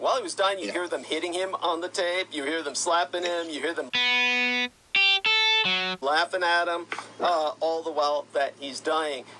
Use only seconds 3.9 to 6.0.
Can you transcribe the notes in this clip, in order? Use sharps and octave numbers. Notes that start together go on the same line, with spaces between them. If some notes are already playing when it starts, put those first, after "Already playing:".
B3
G4
A4
F#3